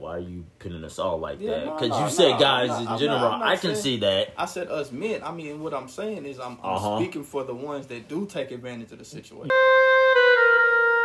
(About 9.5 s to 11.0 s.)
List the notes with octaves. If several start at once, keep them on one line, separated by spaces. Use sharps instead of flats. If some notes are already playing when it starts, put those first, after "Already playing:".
Already playing: C5
B4
A#4
A#4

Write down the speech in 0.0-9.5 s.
why are you pinning us all like Yeah, that?" Because you said guys not- in I'm not- general. I'm not I can saying- see that. I said us men. I mean, what I'm saying is I'm, I'm Uh-huh. speaking for the ones that do take advantage of the situation.